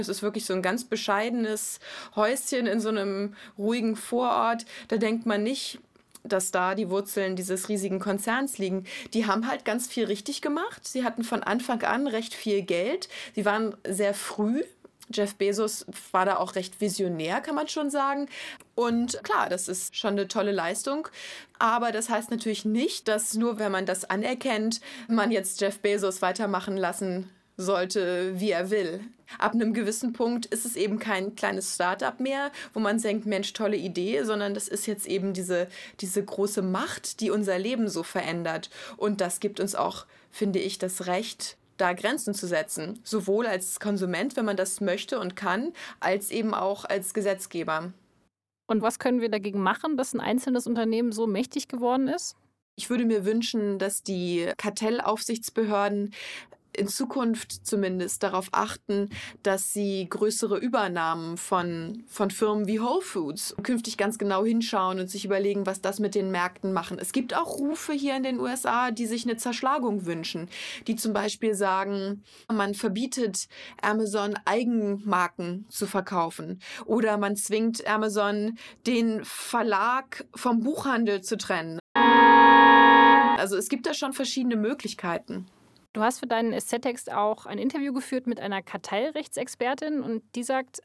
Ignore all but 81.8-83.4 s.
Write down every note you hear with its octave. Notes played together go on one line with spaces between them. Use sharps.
A#3 B3 C#4 G#4 G#5 A#5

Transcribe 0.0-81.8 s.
Das ist wirklich so ein ganz bescheidenes Häuschen in so einem ruhigen Vorort. Da denkt man nicht, dass da die Wurzeln dieses riesigen Konzerns liegen. Die haben halt ganz viel richtig gemacht. Sie hatten von Anfang an recht viel Geld. Sie waren sehr früh Jeff Bezos war da auch recht visionär, kann man schon sagen. Und klar, das ist schon eine tolle Leistung. Aber das heißt natürlich nicht, dass nur wenn man das anerkennt, man jetzt Jeff Bezos weitermachen lassen sollte, wie er will. Ab einem gewissen Punkt ist es eben kein kleines Startup mehr, wo man denkt, Mensch, tolle Idee, sondern das ist jetzt eben diese, diese große Macht, die unser Leben so verändert. Und das gibt uns auch, finde ich, das Recht, da Grenzen zu setzen. Sowohl als Konsument, wenn man das möchte und kann, als eben auch als Gesetzgeber. Und was können wir dagegen machen, dass ein einzelnes Unternehmen so mächtig geworden ist? Ich würde mir wünschen, dass die Kartellaufsichtsbehörden in Zukunft zumindest darauf achten, dass sie größere Übernahmen von, von Firmen wie Whole Foods künftig ganz genau hinschauen und sich überlegen, was das mit den Märkten machen. Es gibt auch Rufe hier in den USA, die sich eine Zerschlagung wünschen, die zum Beispiel sagen, man verbietet Amazon Eigenmarken zu verkaufen oder man zwingt Amazon den Verlag vom Buchhandel zu trennen.